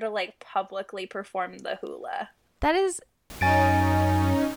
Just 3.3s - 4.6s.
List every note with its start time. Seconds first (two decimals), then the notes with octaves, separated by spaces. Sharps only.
3.41 F#2 C#4 D#4 G#5 A6 D7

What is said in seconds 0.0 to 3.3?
to like publicly perform the hula. That is